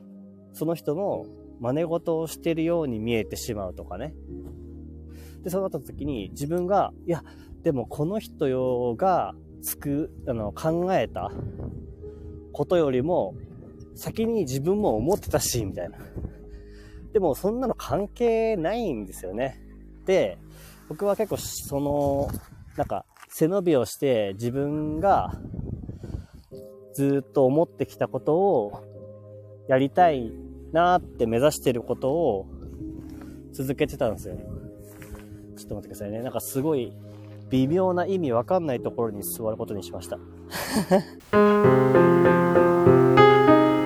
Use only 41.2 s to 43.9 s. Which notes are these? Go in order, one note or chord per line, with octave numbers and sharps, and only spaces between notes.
G#3
C3
F3
F3
F3
C3
G#4
D#4